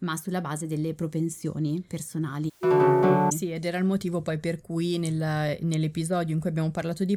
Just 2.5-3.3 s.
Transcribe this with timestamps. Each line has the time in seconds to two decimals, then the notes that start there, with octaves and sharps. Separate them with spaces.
2.63 E3 F#4
2.70 D3
2.79 C#3 E3
3.02 D3 F#3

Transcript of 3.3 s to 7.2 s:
Sì, ed era il motivo poi per cui nel, nell'episodio in cui abbiamo parlato di